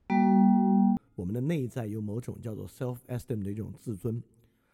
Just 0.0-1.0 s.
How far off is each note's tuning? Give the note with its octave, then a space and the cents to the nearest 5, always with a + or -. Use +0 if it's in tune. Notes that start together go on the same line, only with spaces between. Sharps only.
G3 +0 A#3 +35 F#4 +30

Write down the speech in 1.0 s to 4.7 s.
我们的内在有某种叫做 self esteem 的一种自尊。